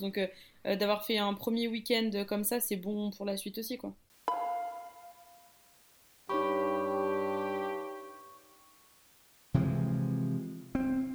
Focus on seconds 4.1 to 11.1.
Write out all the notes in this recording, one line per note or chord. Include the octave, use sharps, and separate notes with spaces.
F5 B5
G2 D#4 G4 C#5 B5 C#6
C3 E3 F3 G#3
C4